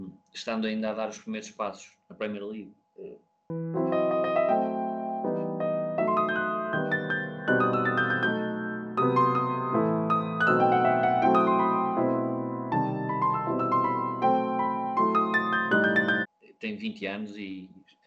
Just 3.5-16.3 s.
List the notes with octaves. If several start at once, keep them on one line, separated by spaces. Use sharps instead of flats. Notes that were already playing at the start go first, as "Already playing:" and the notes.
Already playing: E3
F#3 C4 E4
D#5
D#5
D#5
E5
F#3 A3 C4 G5
E3 G3 B3 D#4
D#5
F#3 A3 D#4 E5
C6
D#6
G6
F#6
D#3 G3 B3 G6
A6
G6
B2 G3 C4 D#4 F#6
D#6
E6
A6
G6
G6
F#3 A3 D#4 G6
C3 F#3 B3 D#6
C6
D#6
A2 E3 A3 E4
D#6
F#6
B2 F#3 A3 C4 D#4 E6
G5
F#5
E5
F#5
F#3 A3 C4 E4 G5
D#6
C6
B5
B2 A3 C4 E4
C3 D#3 G3 D#4 A5
B5
C6
E6
B2 G3 C4 E4
E6
C6
B5
F#3 A3 C4 G5
B5
F#3 A3 E4 C6
D#6
A6
G6
A2 G3 D#4 F#6
G6
A6
G6